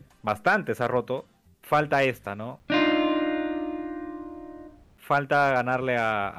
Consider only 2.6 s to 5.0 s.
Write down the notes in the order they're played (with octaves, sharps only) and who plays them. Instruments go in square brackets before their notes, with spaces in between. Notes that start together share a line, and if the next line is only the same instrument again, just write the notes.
[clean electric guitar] D4 D#4 F4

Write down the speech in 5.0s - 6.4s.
Falta ganarle a,